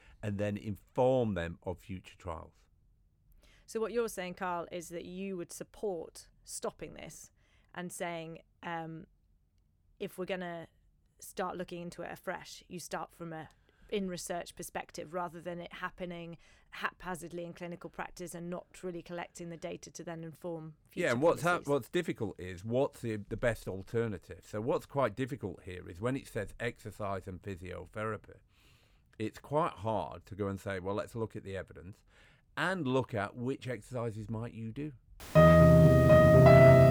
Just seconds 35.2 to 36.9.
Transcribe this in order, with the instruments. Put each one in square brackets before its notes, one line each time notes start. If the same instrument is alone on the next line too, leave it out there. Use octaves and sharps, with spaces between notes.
[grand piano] E2 [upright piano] D#5
[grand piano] C3
E2
[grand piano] F#1 [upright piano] D#5
[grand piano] C3
[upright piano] E5
[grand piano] E2